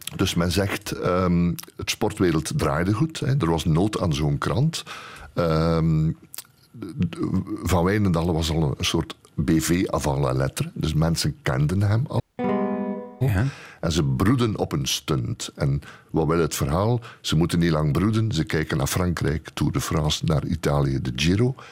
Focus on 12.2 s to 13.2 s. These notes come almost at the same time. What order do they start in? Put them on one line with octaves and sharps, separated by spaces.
B3 G3 G#3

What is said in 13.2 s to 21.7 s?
Ja. En ze broeden op een stunt. En wat wil het verhaal? Ze moeten niet lang broeden. Ze kijken naar Frankrijk, Tour de France, naar Italië, de Giro.